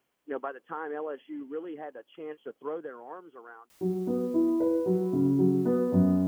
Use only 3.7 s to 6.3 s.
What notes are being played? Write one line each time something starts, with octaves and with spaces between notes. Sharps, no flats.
F#3
B3
E4
B4
F#3
C#3
F#3
B3
F#2